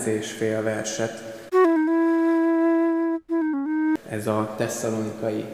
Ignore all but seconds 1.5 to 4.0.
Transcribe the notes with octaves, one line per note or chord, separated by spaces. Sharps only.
F#4
E4
D#4
E4
E4
D#4
C#4
D#4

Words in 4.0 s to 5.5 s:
ez a tesszalonikai